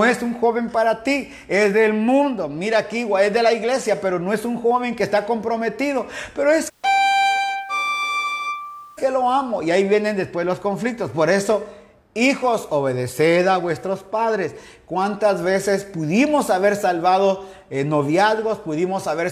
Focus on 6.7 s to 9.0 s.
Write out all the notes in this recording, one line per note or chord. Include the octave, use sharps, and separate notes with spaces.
G5
D6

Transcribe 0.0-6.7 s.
es un joven para ti, es del mundo. Mira aquí, es de la iglesia, pero no es un joven que está comprometido. Pero es